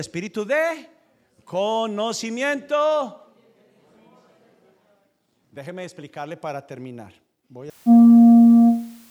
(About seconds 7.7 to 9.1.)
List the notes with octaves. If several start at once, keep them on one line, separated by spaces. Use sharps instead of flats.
A#3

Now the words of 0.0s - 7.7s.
espíritu de conocimiento. Déjeme explicarle para terminar. Voy